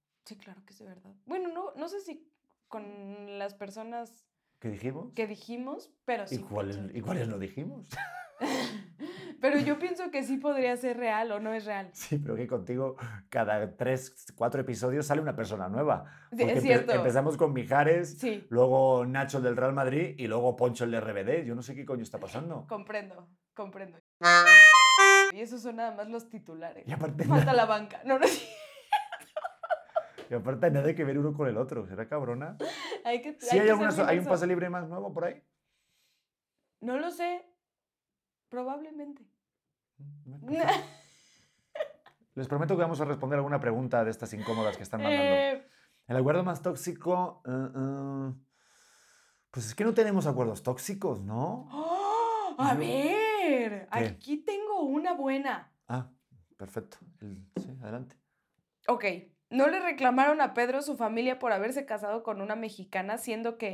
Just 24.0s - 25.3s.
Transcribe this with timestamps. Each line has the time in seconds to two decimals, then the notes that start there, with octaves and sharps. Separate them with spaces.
24.24 F3
24.46 D#5
24.74 C6
24.98 G4